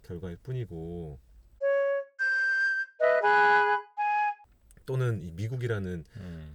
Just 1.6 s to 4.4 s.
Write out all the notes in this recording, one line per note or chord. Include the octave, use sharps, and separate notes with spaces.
C#5
G6
B4 D#5 E5 F#6
G#4 G#5 B5 F#6
G#5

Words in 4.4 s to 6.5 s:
또는 이 미국이라는 음.